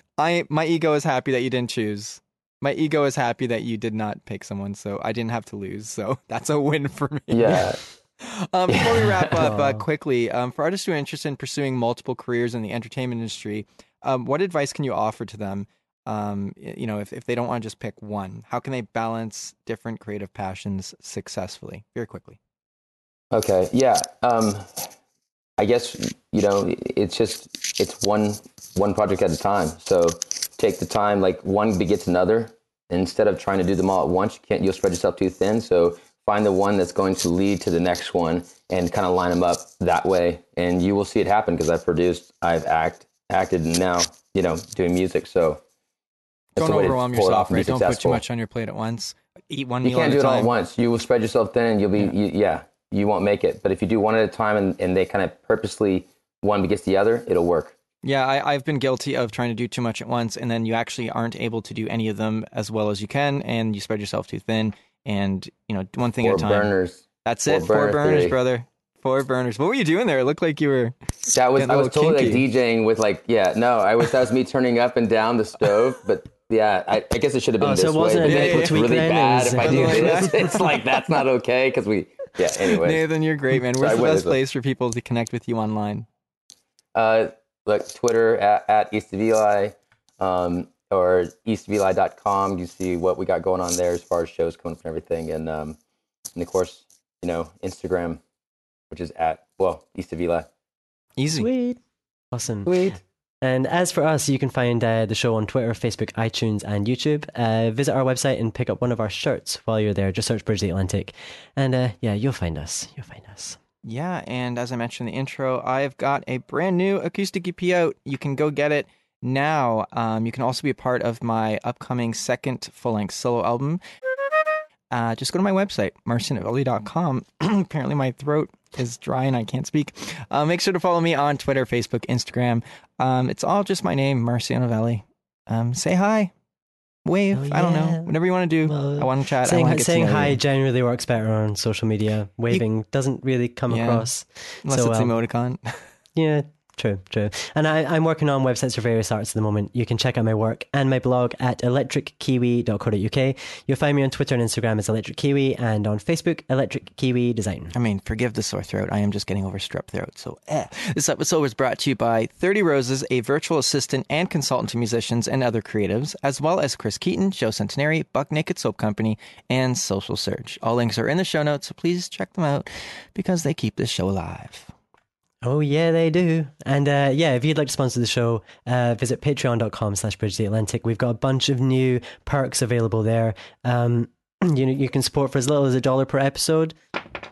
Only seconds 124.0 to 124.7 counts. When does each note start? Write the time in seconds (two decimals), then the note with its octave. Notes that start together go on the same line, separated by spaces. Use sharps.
124.03 C5
124.17 C#5
124.31 D#5
124.46 D#5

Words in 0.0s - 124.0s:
I my ego is happy that you didn't choose. My ego is happy that you did not pick someone, so I didn't have to lose. So that's a win for me. Yeah. Um, before we wrap up, uh, quickly, um, for artists who are interested in pursuing multiple careers in the entertainment industry, um, what advice can you offer to them? Um, you know, if, if they don't want to just pick one, how can they balance different creative passions successfully? Very quickly. Okay. Yeah. Um, I guess you know it's just it's one one project at a time. So take the time. Like one begets another. Instead of trying to do them all at once, you can't. You'll spread yourself too thin. So find the one that's going to lead to the next one and kind of line them up that way, and you will see it happen. Because I've produced, I've act acted, and now you know doing music. So that's don't the way to overwhelm yourself, off and be right? Don't put too much on your plate at once. Eat one You meal can't at do it all at once. You will spread yourself thin, and you'll be you, yeah. You won't make it. But if you do one at a time, and, and they kind of purposely one begets the other, it'll work. Yeah, I, I've been guilty of trying to do too much at once, and then you actually aren't able to do any of them as well as you can, and you spread yourself too thin. And you know, one thing Four at a time. burners. That's Four it. Four burners, theory. brother. Four burners. What were you doing there? It looked like you were. That was I was totally like. DJing with like yeah no I was that was me turning up and down the stove, but yeah I, I guess it should have been Oh, this so it wasn't way. a but nickel it's tweak really then? Bad was if I a- do Something like this. It's like that's not okay because we yeah anyway. Nathan, you're great, man. So Where's I the best place for people to connect with you online? Uh, like Twitter at, at East of Eli, um, or eastofeli.com. You see what we got going on there as far as shows coming up and everything. And, um, and of course, you know, Instagram, which is at, well, East of Eli. Easy. Sweet. Awesome. Sweet. And as for us, you can find uh, the show on Twitter, Facebook, iTunes, and YouTube. Uh, visit our website and pick up one of our shirts while you're there. Just search Bridge the Atlantic. And uh, yeah, you'll find us. You'll find us. Yeah, and as I mentioned in the intro, I've got a brand new acoustic EP out. You can go get it now. Um, you can also be a part of my upcoming second full length solo album.